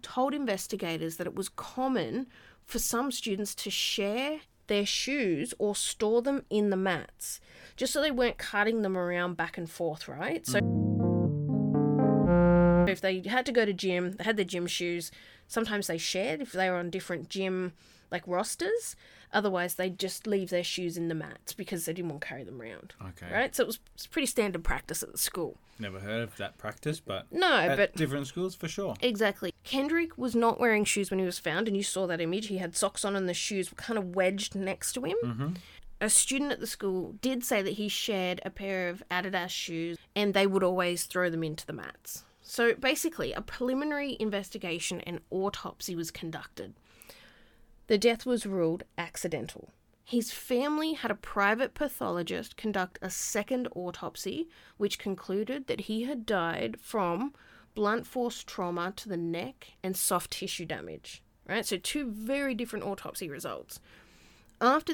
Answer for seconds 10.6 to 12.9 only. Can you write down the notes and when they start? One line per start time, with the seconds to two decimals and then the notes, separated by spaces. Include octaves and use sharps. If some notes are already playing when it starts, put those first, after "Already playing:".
Already playing: G#2 F3 A#3
10.75 G#2
11.00 F3 A#3
11.24 D3
11.49 G#3 C4
11.74 D3
11.99 G#3 C4
12.24 A#1 F3